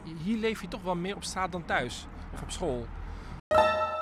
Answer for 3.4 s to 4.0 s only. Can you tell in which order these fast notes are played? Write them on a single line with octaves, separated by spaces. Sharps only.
D#5 E6 A5